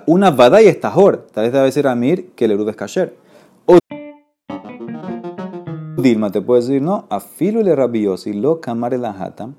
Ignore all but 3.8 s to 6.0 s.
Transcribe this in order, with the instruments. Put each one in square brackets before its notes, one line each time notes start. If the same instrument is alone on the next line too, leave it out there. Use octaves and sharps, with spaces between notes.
[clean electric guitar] D4
[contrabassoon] G2 [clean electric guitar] C#4
[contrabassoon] G#2
[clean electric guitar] B3
[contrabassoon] A#2
[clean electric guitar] A#3
[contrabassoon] D#3
F#3
[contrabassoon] F3 [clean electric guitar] A#3
[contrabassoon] F3
[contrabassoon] F#3 [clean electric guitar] G#3
[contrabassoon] F3
[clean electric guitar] D#3 [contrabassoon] E3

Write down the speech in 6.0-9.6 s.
Dilma te puede decir, no, afilu le rabiosi lo kamare la hata.